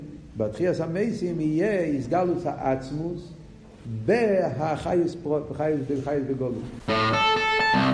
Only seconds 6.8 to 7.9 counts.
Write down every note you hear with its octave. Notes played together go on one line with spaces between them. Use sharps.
A2
A4
A4
A5
C2